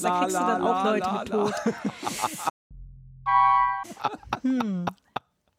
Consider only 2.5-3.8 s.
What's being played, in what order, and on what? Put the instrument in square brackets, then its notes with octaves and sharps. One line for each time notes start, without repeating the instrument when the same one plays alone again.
[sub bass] F1
[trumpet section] G5 B5 C#6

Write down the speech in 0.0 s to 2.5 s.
Da La, kriegst du la, dann auch la, Leute la, mit la.